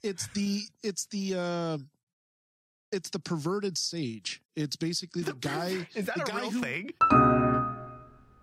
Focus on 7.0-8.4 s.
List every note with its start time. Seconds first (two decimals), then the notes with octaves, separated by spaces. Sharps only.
7.01 E6
7.10 C#2 B2 G#3 D#6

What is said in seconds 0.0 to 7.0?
it's the it's the uh it's the perverted sage. It's basically the guy. Is that the a guy real who- thing?